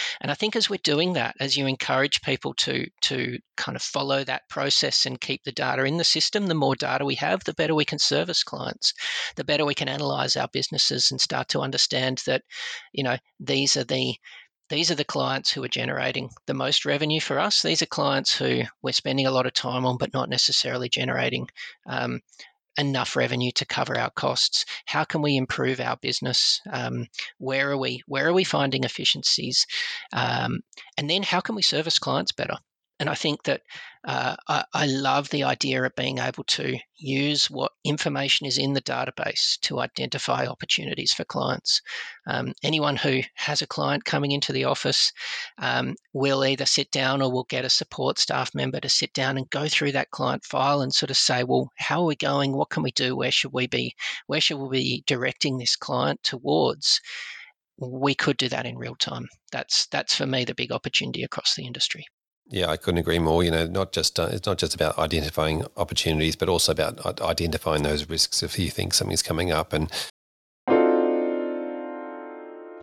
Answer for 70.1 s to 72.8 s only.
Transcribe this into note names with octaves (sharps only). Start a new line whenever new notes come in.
C4 D4 D#4 F4 F#4 A4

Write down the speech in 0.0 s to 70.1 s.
And I think as we're doing that, as you encourage people to to kind of follow that process and keep the data in the system, the more data we have, the better we can service clients, the better we can analyze our businesses and start to understand that, you know, these are the these are the clients who are generating the most revenue for us. These are clients who we're spending a lot of time on, but not necessarily generating um, enough revenue to cover our costs. How can we improve our business? Um, where are we? Where are we finding efficiencies? Um, and then how can we service clients better? And I think that uh, I, I, love the idea of being able to use what information is in the database to identify opportunities for clients. Um, anyone who has a client coming into the office um, will either sit down or will get a support staff member to sit down and go through that client file and sort of say, well, how are we going? What can we do? Where should we be? Where should we be directing this client towards? We could do that in real time. That's that's for me the big opportunity across the industry. Yeah, I couldn't agree more. You know, not just uh, it's not just about identifying opportunities, but also about identifying those risks if you think something's coming up, and